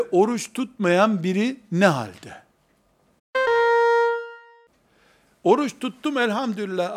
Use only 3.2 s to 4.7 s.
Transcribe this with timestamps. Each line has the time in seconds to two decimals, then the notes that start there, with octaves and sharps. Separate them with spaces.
3.35 C5
3.47 A#4